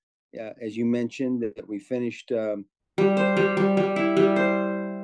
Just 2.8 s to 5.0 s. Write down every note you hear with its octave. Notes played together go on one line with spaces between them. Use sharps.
G3
C5
G3
G3
G3
E4
G3
C5